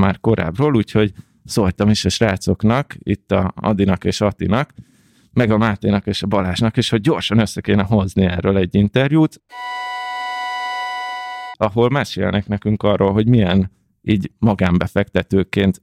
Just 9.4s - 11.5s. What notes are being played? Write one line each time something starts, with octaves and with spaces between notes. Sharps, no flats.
F#5 B5